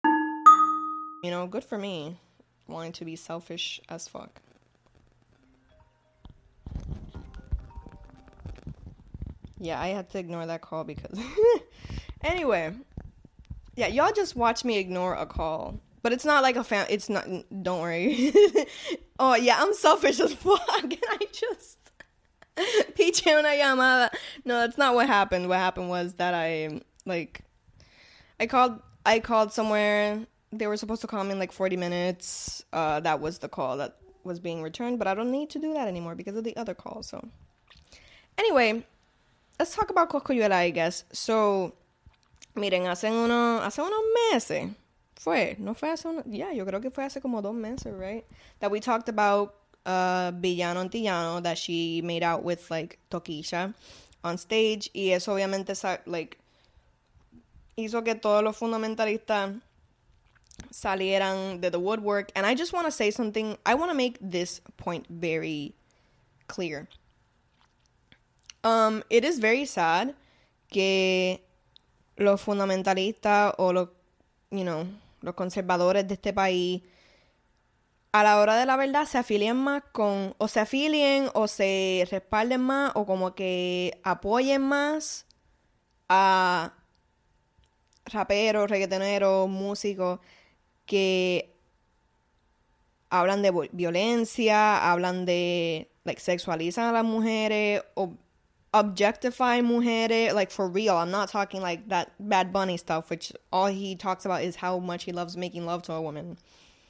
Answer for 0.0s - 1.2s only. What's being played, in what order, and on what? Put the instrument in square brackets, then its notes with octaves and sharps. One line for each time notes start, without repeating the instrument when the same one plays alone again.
[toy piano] D#4
D#6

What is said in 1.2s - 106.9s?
you know, good for me wanting to be selfish as fuck. Yeah, I had to ignore that call because. anyway, yeah, y'all just watch me ignore a call but it's not like a fan. It's not. Don't worry. oh yeah, I'm selfish as fuck, and I just piche una. No, that's not what happened. What happened was that I like, I called. I called somewhere. They were supposed to call me in like 40 minutes. Uh, that was the call that was being returned, but I don't need to do that anymore because of the other call. So, anyway, let's talk about Cosculluela, I guess. So, miren, hace uno, hace unos meses Fue, no fue hace una, yeah, yo creo que fue hace como dos meses, right? That we talked about uh, Villano Antillano that she made out with like Tokischa on stage. Y eso obviamente like hizo que todos los fundamentalistas salieran de the woodwork. And I just want to say something. I want to make this point very clear. Um it is very sad que los fundamentalistas o los you know los conservadores de este país, a la hora de la verdad se afilien más con, o se afilien o se respalden más o como que apoyen más a raperos, reggaetoneros, músicos que hablan de violencia, hablan de, like, sexualizan a las mujeres o objectify mujeres like for real. I'm not talking like that bad bunny stuff which all he talks about is how much he loves making love to a woman